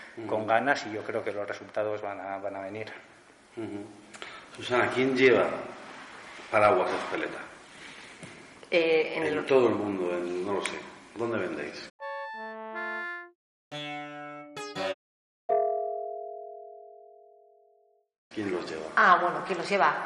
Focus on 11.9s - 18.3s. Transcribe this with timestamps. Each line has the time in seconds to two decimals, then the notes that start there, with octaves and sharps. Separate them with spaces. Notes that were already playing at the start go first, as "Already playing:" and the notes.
12.01 C#5 A5
12.36 A3
12.74 F4
13.72 D3
14.56 G#4
14.75 F#2 F#3
15.49 G#4 A#4 E5 F5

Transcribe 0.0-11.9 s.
con ganas y yo creo que los resultados van a, van a venir. Ujú. Susana, ¿quién lleva paraguas Espeleta? Eh, en En el- todo el mundo, en- no lo sé. ¿Dónde vendéis?